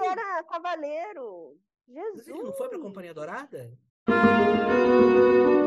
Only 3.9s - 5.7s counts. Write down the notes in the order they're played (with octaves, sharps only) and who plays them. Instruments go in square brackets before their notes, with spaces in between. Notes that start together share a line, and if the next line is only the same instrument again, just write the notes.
[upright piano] A#3 [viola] F4
[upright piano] A#3
G#3
A#3
[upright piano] B3 [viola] F#4
[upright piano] B3
A#3
B3
B3
D4